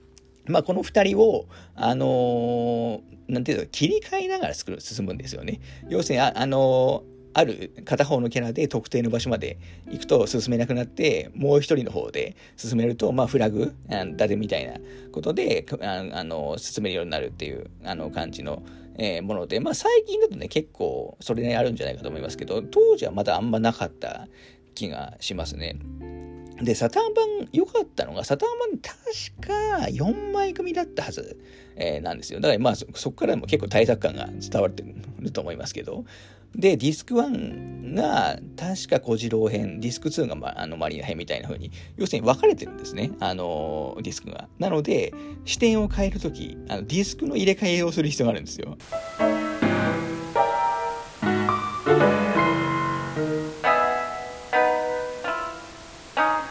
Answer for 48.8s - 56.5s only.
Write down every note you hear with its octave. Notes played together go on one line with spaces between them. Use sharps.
E5
A3 D#4 C#5 E5
A1 G#2 C3 F3 G#3
E3
A#4 D5 E5 G5
G#2 F#4
D6
D3 F4 F#4 A4
G2 G#3 B4 D5 F#6
F#1 E3 C6 C7
D#3
B2 B3 G#4 E5
B3 D#4 B4
E4 F4
C#4 D#4 G#4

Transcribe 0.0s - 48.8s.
まあ、この二人を、あのー、なんていうか、切り替えながら進むんですよね。要するに、あ、あのある片方のキャラで特定の場所まで行くと進めなくなって、もう一人の方で進めると、まあフラグ、ダテみたいなことで、ああの、進めるようになるっていう、あの感じの、えー、もので、まあ最近だとね、結構それね、あるんじゃないかと思いますけど、当時はまだあんまなかった気がしますね。で、サターン版良かったのが、サターン版確か4枚組だったはず、えー、なんですよ。だからまあそこからも結構対策感が伝わってると思いますけど、で、ディスク1が確か小次郎編、ディスク2が、ま、あのマリナ編みたいな風に、要するに分かれてるんですね。あの、ディスクが。なので、視点を変えるとき、あの、ディスクの入れ替えをする必要があるんですよ。